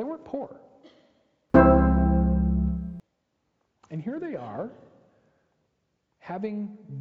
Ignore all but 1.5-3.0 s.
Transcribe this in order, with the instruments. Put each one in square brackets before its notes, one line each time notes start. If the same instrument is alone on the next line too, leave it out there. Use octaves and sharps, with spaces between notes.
[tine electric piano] C#2 F3 G#3 [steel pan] C4 E4 C5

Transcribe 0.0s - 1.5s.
they weren't poor.